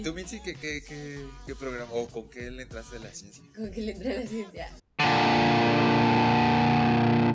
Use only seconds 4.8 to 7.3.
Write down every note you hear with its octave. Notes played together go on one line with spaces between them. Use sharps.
A#2 D3